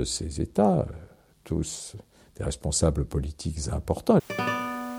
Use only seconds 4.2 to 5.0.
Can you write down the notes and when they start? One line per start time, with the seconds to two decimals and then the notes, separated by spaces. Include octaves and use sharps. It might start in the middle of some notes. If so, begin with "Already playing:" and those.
4.30 D5
4.39 B3
4.47 D5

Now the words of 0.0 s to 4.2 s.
ces États, euh, tous des responsables politiques importants.